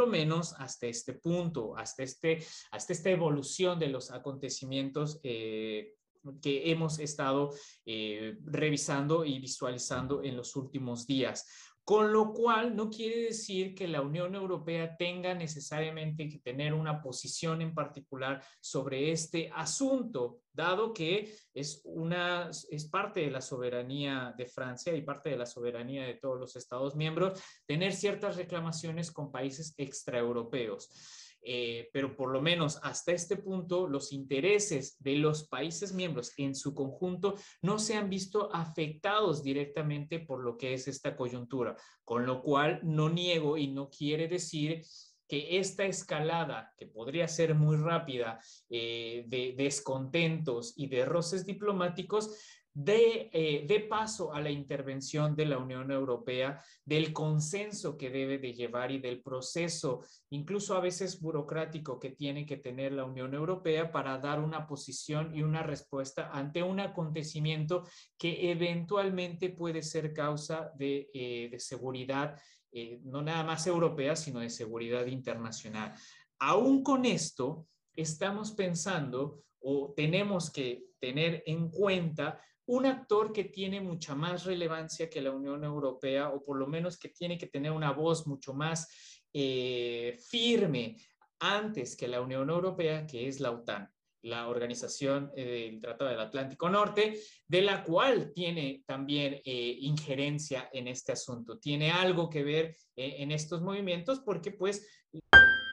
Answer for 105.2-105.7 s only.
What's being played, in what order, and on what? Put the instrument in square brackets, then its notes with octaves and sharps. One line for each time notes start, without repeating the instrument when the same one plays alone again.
[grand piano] G6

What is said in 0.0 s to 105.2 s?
lo menos hasta este punto, hasta, este, hasta esta evolución de los acontecimientos que hemos estado revisando y visualizando en los últimos días. Con lo cual no quiere decir que la Unión Europea tenga necesariamente que tener una posición en particular sobre este asunto, dado que es, una, es parte de la soberanía de Francia y parte de la soberanía de todos los Estados miembros, tener ciertas reclamaciones con países extraeuropeos. Eh, pero por lo menos hasta este punto los intereses de los países miembros en su conjunto no se han visto afectados directamente por lo que es esta coyuntura, con lo cual no niego y no quiere decir que esta escalada, que podría ser muy rápida, eh, de descontentos y de roces diplomáticos, de, de, paso a la intervención de la Unión Europea, del consenso que debe de llevar y del proceso, incluso a veces burocrático, que tiene que tener la Unión Europea para dar una posición y una respuesta ante un acontecimiento que eventualmente puede ser causa de, eh, de seguridad, eh, no nada más europea, sino de seguridad internacional. Aún con esto, estamos pensando o tenemos que tener en cuenta un actor que tiene mucha más relevancia que la Unión Europea o por lo menos que tiene que tener una voz mucho más eh, firme antes que la Unión Europea, que es la OTAN la Organización eh, del Tratado del Atlántico Norte, de la cual tiene también eh, injerencia en este asunto. Tiene algo que ver eh, en estos movimientos porque pues